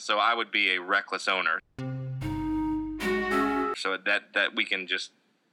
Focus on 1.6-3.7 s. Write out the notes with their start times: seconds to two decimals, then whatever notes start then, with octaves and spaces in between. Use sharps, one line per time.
1.79 C3
2.22 G1 D#4
3.01 G#3 F#4
3.31 C#4 G#4 E5